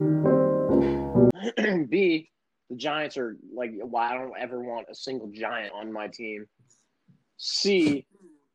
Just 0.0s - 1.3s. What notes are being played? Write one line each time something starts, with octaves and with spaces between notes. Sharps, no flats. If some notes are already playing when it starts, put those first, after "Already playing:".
Already playing: D#3 G3
G3 C4
C#2
B2 G3